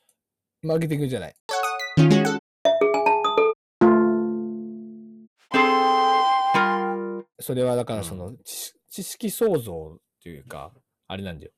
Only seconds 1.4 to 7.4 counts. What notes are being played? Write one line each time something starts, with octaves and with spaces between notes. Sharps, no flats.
A4 C#5 F#5
F#5 D#6
B6
D#3 C#4 F4
G#3 C#4 F#4
A4 F#5
E5
G#4
G#5
A5
D#6
A4
A3 F4
C4 G#4 A4 G5 C6
G3 F4 A#4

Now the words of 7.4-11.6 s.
それはだからうんその、知知識創造っていうか、あれなんだよ。